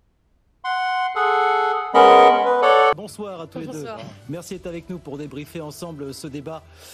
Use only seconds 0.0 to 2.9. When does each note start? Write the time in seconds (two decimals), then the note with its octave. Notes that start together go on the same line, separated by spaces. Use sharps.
0.64 F#5 C6
1.15 G#4 A4 F#5
1.94 G#3 B3 C#4 A#4 D#5 B5
2.46 B4
2.62 A4 C#5 D5 F#5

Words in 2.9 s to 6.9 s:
Bonsoir à tous les deux. Merci d'être avec nous pour débriefer ensemble ce débat